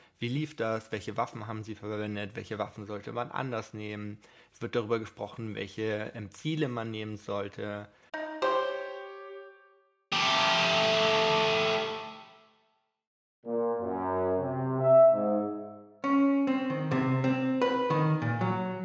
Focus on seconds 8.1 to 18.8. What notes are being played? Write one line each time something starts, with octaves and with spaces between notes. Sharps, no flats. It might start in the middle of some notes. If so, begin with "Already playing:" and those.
D#4
G4 C5 C#5 G5
A3 G4
A#2
F#2
C3
E5
G#2
C#4
C4
D#3
C3
C4
B4
D#3
A#2
F#3